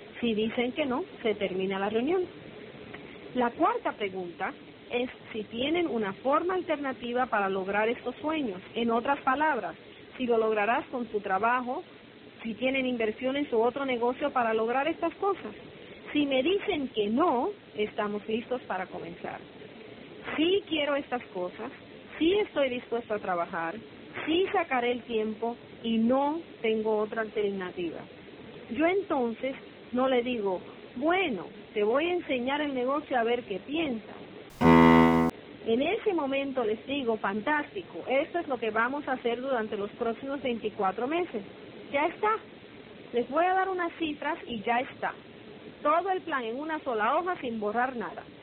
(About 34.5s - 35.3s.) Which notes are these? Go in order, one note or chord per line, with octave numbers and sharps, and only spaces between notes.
E2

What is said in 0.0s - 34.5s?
Si dicen que no, se termina la reunión. La cuarta pregunta es si tienen una forma alternativa para lograr estos sueños. En otras palabras, si lo lograrás con tu trabajo, si tienen inversiones u otro negocio para lograr estas cosas. Si me dicen que no, estamos listos para comenzar. Sí quiero estas cosas, sí estoy dispuesto a trabajar, sí sacaré el tiempo y no tengo otra alternativa. Yo entonces no le digo, bueno, te voy a enseñar el negocio a ver qué piensa.